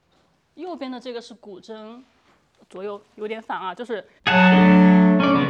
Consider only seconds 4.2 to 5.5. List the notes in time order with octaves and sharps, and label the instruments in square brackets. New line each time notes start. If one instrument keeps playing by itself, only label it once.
[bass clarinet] F#3 [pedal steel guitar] G#4 F#5 A5
[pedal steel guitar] A3 D4 A4
C#4 D5
C#3 F3 B3